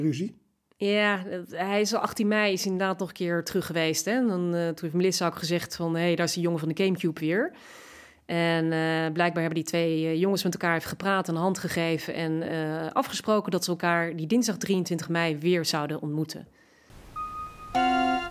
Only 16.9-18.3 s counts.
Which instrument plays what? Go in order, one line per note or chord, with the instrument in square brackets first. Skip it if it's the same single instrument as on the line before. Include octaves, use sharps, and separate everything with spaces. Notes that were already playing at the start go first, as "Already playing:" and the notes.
[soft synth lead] D#6
[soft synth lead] C4 [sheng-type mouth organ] F4 F5 F6 [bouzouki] F#4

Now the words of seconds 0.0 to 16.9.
ruzie. Ja, hij is al 18 mei is inderdaad nog een keer terug geweest. Hè? En dan, eh, toen heeft Melissa ook gezegd van... hé, hey, daar is die jongen van de Gamecube weer. En blijkbaar hebben die twee jongens met elkaar even gepraat... en een hand gegeven en afgesproken... dat ze elkaar die dinsdag 23 mei weer zouden ontmoeten.